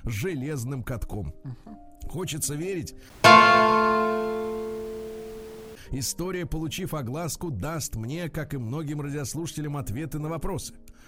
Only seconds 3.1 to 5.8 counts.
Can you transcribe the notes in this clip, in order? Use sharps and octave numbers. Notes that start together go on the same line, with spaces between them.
A3 F4 F5